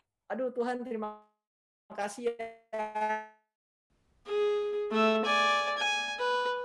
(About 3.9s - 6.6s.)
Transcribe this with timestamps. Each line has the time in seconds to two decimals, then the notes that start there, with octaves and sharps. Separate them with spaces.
4.26 G#4
4.91 A3 E5
5.25 D5 G#5
5.77 G#5
6.19 B4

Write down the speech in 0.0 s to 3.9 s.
Aduh Tuhan terima kasih ya.